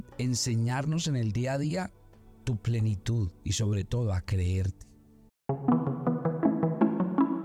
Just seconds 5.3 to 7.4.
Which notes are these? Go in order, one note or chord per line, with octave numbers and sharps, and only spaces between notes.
C#3
E3 B3
C#3
E3 B3
E3
A3 C#4 E4
E3
A3 C#4 E4
F#3
C#4 E4